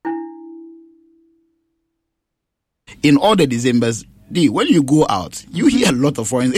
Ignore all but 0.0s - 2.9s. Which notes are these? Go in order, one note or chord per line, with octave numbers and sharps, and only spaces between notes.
D4 E4